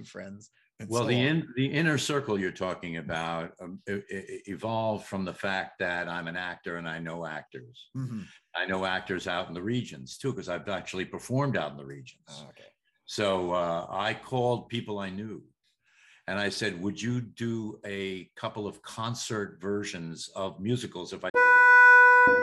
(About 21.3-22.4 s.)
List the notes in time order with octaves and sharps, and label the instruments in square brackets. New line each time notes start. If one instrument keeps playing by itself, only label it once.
[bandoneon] B4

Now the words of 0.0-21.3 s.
friends well so the in, the inner circle you're talking about um, it, it evolved from the fact that i'm an actor and i know actors. Mm-hmm. i know actors out in the regions too because i've actually performed out in the regions. Oh, okay. So uh, i called people i knew and I said, Would you do a couple of concert versions of musicals if I